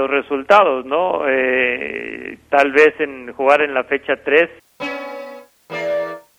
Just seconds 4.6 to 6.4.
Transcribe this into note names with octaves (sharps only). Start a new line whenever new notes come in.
B3 C#4
E2 A#3 D5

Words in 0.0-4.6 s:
los resultados, ¿no? Eh, tal vez en jugar en la fecha 3,